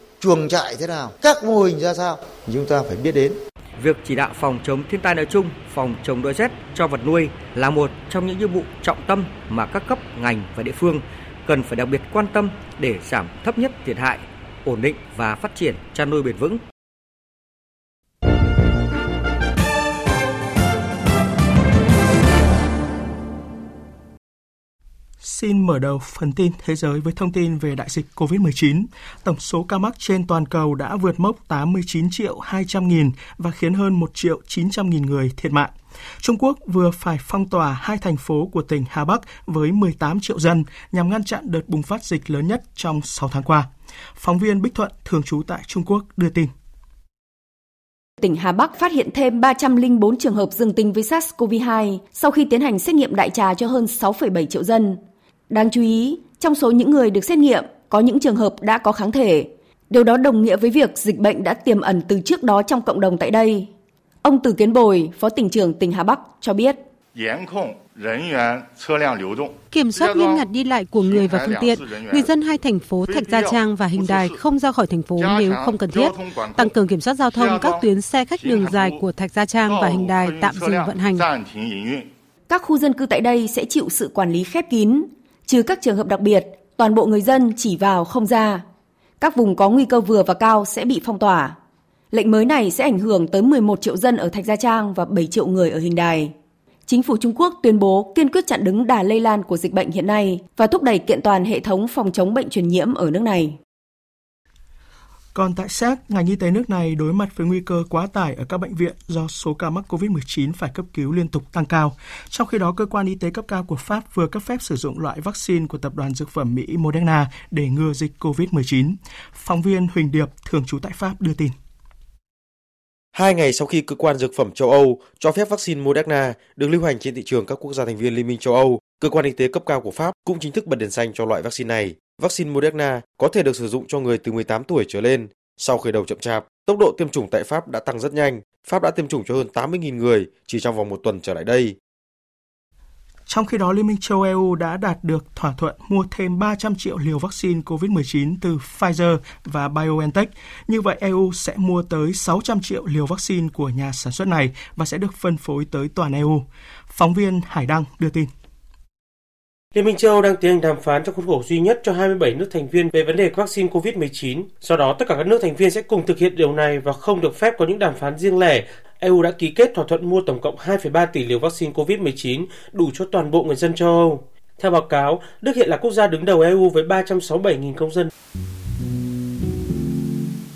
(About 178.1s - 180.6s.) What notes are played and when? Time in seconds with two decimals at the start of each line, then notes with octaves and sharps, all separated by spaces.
178.35 F#2
178.65 A#1
178.79 B2 F#3 B3
179.39 C2 F2 D#3 F#3
179.69 D3 F3 A3 C4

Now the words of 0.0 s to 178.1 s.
chuồng trại thế nào? Các mô hình ra sao? Chúng ta phải biết đến. Việc chỉ đạo phòng chống thiên tai nói chung, phòng chống đói rét cho vật nuôi là một trong những nhiệm vụ trọng tâm mà các cấp ngành và địa phương cần phải đặc biệt quan tâm để giảm thấp nhất thiệt hại, ổn định và phát triển chăn nuôi bền vững. Xin mở đầu phần tin thế giới với thông tin về đại dịch COVID-19. Tổng số ca mắc trên toàn cầu đã vượt mốc 89 triệu 200 nghìn và khiến hơn 1 triệu 900 nghìn người thiệt mạng. Trung Quốc vừa phải phong tỏa hai thành phố của tỉnh Hà Bắc với 18 triệu dân nhằm ngăn chặn đợt bùng phát dịch lớn nhất trong 6 tháng qua. Phóng viên Bích Thuận, thường trú tại Trung Quốc, đưa tin. Tỉnh Hà Bắc phát hiện thêm 304 trường hợp dương tính với SARS-CoV-2 sau khi tiến hành xét nghiệm đại trà cho hơn 6,7 triệu dân. Đáng chú ý, trong số những người được xét nghiệm, có những trường hợp đã có kháng thể. Điều đó đồng nghĩa với việc dịch bệnh đã tiềm ẩn từ trước đó trong cộng đồng tại đây. Ông Từ Tiến Bồi, Phó tỉnh trưởng tỉnh Hà Bắc cho biết. Kiểm soát nghiêm ngặt đi lại của người và phương tiện, người dân hai thành phố Thạch Gia Trang và Hình Đài không ra khỏi thành phố nếu không cần thiết, tăng cường kiểm soát giao thông các tuyến xe khách đường dài của Thạch Gia Trang và Hình Đài tạm dừng vận hành. Các khu dân cư tại đây sẽ chịu sự quản lý khép kín, trừ các trường hợp đặc biệt, toàn bộ người dân chỉ vào không ra. Các vùng có nguy cơ vừa và cao sẽ bị phong tỏa. Lệnh mới này sẽ ảnh hưởng tới 11 triệu dân ở Thạch Gia Trang và 7 triệu người ở Hình Đài. Chính phủ Trung Quốc tuyên bố kiên quyết chặn đứng đà lây lan của dịch bệnh hiện nay và thúc đẩy kiện toàn hệ thống phòng chống bệnh truyền nhiễm ở nước này. Còn tại Séc, ngành y tế nước này đối mặt với nguy cơ quá tải ở các bệnh viện do số ca mắc COVID-19 phải cấp cứu liên tục tăng cao. Trong khi đó, cơ quan y tế cấp cao của Pháp vừa cấp phép sử dụng loại vaccine của tập đoàn dược phẩm Mỹ Moderna để ngừa dịch COVID-19. Phóng viên Huỳnh Điệp, thường trú tại Pháp đưa tin. Hai ngày sau khi cơ quan dược phẩm châu Âu cho phép vaccine Moderna được lưu hành trên thị trường các quốc gia thành viên Liên minh châu Âu, cơ quan y tế cấp cao của Pháp cũng chính thức bật đèn xanh cho loại vaccine này. Vaccine Moderna có thể được sử dụng cho người từ 18 tuổi trở lên. Sau khởi đầu chậm chạp, tốc độ tiêm chủng tại Pháp đã tăng rất nhanh. Pháp đã tiêm chủng cho hơn 80.000 người chỉ trong vòng một tuần trở lại đây. Trong khi đó, Liên minh châu EU đã đạt được thỏa thuận mua thêm 300 triệu liều vaccine COVID-19 từ Pfizer và BioNTech. Như vậy, EU sẽ mua tới 600 triệu liều vaccine của nhà sản xuất này và sẽ được phân phối tới toàn EU. Phóng viên Hải Đăng đưa tin. Liên minh châu Âu đang tiến hành đàm phán trong khuôn khổ duy nhất cho 27 nước thành viên về vấn đề vaccine COVID-19. Sau đó, tất cả các nước thành viên sẽ cùng thực hiện điều này và không được phép có những đàm phán riêng lẻ. EU đã ký kết thỏa thuận mua tổng cộng 2,3 tỷ liều vaccine COVID-19 đủ cho toàn bộ người dân châu Âu. Theo báo cáo, Đức hiện là quốc gia đứng đầu EU với 367.000 công dân